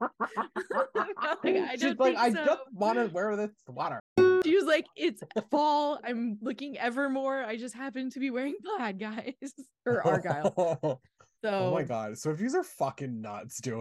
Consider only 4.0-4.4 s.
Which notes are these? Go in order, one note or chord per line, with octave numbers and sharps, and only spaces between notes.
F#4